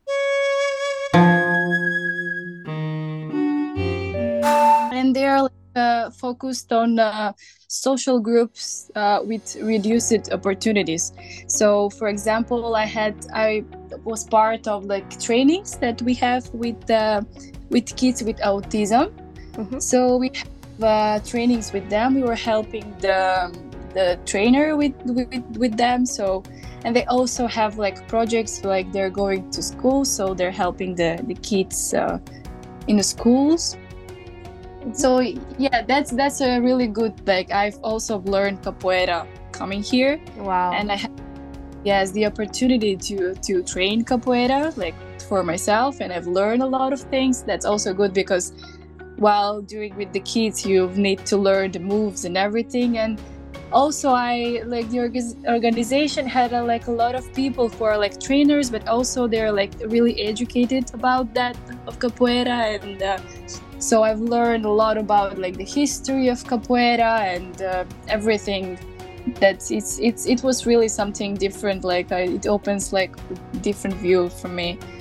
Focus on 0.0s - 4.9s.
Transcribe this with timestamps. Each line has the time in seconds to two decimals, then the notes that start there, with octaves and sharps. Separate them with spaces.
0.07 C#5
1.14 F3 G#6
2.66 D#3
3.32 D4 F#4
3.76 F#2 F3 G4
4.14 A#3 D5
4.44 A5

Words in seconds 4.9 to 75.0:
and they're like, uh, focused on uh, social groups uh, with reduced opportunities. So, for example, I had I was part of like trainings that we have with uh, with kids with autism. Mhm. So we have uh, trainings with them. We were helping the the trainer with, with with them. So and they also have like projects like they're going to school, so they're helping the the kids uh, in the schools. So yeah, that's that's a really good like I've also learned capoeira coming here Wow. and I had yes the opportunity to to train capoeira like for myself and I've learned a lot of things. That's also good because while doing with the kids you need to learn the moves and everything and also I like the org- organization had uh, like a lot of people who are like trainers but also they're like really educated about that of capoeira and uh, so I've learned a lot about like the history of capoeira and uh, everything that it's it's it was really something different like I, it opens like a different view for me.